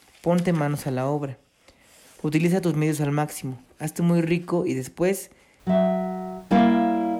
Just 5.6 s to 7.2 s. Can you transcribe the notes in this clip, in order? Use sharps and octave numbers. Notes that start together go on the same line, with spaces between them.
F#3 E5
G3 A#3 E4 C#5 D5 F5